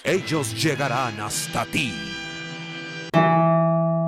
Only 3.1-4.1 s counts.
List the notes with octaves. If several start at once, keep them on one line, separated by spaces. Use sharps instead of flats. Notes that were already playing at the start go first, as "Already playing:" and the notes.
E3